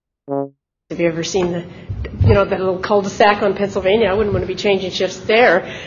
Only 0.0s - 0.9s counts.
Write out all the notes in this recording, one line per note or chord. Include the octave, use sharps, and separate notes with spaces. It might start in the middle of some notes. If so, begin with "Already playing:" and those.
C#3